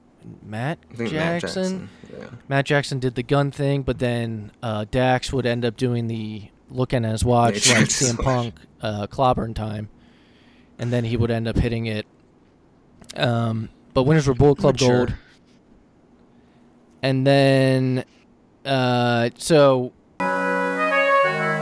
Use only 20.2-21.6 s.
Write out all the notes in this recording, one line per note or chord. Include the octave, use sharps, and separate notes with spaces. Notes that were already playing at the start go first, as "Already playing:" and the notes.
Already playing: B2 F#3 C#4 B4
D#5
C#5
C#5
F#2 D#3 G#3 F#4
E4